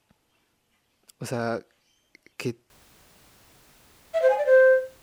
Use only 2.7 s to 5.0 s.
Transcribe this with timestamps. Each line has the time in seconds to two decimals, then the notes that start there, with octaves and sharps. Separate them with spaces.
4.14 E5
4.22 C5
4.30 G#5
4.38 D5
4.46 C5